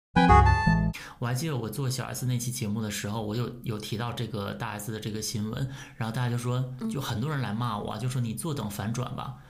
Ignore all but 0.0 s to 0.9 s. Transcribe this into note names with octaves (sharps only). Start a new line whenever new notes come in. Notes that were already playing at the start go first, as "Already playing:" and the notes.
F3 C4 B4 G5 G#5
C#2 G2 F#4 G#4
A5
A1 E3 G#3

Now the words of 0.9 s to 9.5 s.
我还记得我做小 S 那期节目的时候，我有有提到这个大 S 的这个新闻，然后大家就说，就很多人来骂我，就说你坐等反转吧。